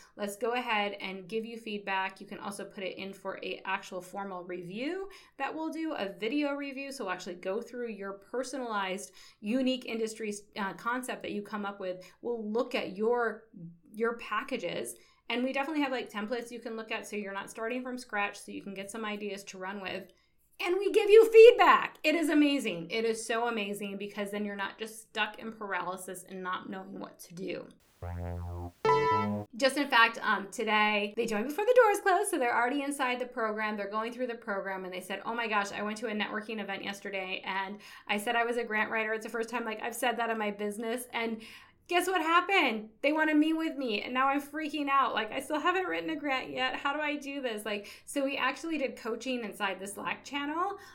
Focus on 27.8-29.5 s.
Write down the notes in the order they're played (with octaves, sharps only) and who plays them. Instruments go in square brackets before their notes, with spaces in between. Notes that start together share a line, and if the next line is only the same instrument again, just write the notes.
[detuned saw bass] F2
[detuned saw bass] F#1 [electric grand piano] A4 B5
[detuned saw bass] G#2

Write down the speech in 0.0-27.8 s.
Let's go ahead and give you feedback. You can also put it in for a actual formal review that we'll do, a video review. So we'll actually go through your personalized, unique industry uh, concept that you come up with. We'll look at your your packages and we definitely have like templates you can look at so you're not starting from scratch so you can get some ideas to run with and we give you feedback. It is amazing. It is so amazing because then you're not just stuck in paralysis and not knowing what to do.